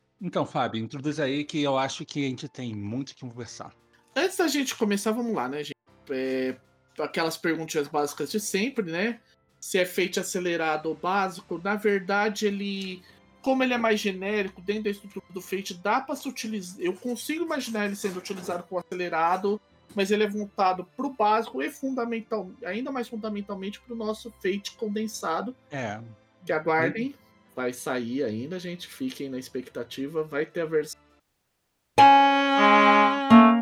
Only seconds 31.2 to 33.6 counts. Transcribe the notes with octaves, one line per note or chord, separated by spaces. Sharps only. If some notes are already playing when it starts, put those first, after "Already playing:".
C#4 C5 G#5
G#3
A3 A#3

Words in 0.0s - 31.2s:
então, Fábio, introduz aí que eu acho que a gente tem muito que conversar. Antes da gente começar, vamos lá, né, gente? É, aquelas perguntinhas básicas de sempre, né? Se é feito acelerado ou básico, na verdade, ele. Como ele é mais genérico, dentro da estrutura do Fate, dá para se utilizar. Eu consigo imaginar ele sendo utilizado com acelerado, mas ele é voltado para o básico e fundamental, ainda mais fundamentalmente para o nosso Fate condensado. É. Que aguardem, vai sair ainda, gente. Fiquem na expectativa. Vai ter a versão